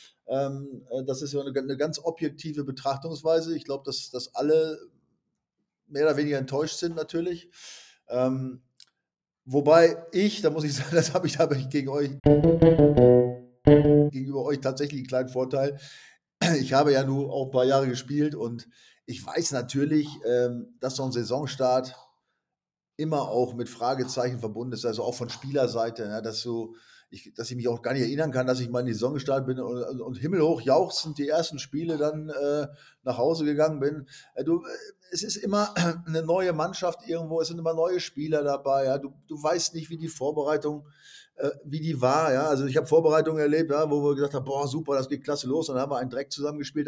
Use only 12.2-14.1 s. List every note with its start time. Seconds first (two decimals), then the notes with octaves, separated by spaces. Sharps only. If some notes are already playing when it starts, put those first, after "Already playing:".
12.26 D3
12.44 E3
12.62 E3
12.78 D3
12.97 B2
13.67 D3
13.85 D3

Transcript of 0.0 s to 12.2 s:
Ähm, äh, das ist ja eine, eine ganz objektive Betrachtungsweise. Ich glaube, dass, dass alle mehr oder weniger enttäuscht sind natürlich. Ähm, Wobei ich, da muss ich sagen, das habe ich, da habe ich gegen euch,